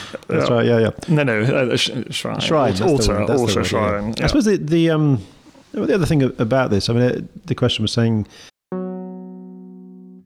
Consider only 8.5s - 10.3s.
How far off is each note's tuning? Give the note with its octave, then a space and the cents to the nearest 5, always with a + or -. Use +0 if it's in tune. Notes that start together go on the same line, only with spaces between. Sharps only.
F#3 +0 B3 +30 F#4 +0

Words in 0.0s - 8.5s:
That's right. Yeah, yeah. No, no, uh, sh- shrine. Shrine. that's the altar, the altar word, yeah. I suppose the the um the other thing about this, I mean, uh, the question was saying,